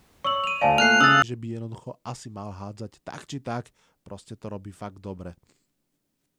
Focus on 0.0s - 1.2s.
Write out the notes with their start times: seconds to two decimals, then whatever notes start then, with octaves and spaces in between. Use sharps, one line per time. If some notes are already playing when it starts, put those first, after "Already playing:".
0.24 C#5 C#6 E6 F#7
0.44 D#7 F7
0.61 D2 C5 D5 F5 G#5 A5
0.78 A#2 A3 F6 F#6 C7 F7
1.00 C#3 D#6 E6 A6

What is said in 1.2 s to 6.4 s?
že by jednoducho asi mal hádzať tak či tak, proste to robí fakt dobre.